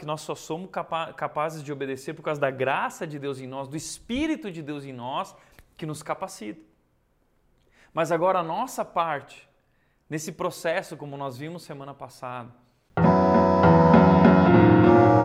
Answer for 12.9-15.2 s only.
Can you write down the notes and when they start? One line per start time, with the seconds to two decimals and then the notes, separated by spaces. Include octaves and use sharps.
12.97 E2
13.03 F#2 F#3 B3 E4
13.34 F#2
13.63 E2
13.94 F#2
14.25 F#2
14.45 A#2
14.54 G#2
14.84 A#2 F#3 A#3 C#4
14.94 G#2
15.04 A#2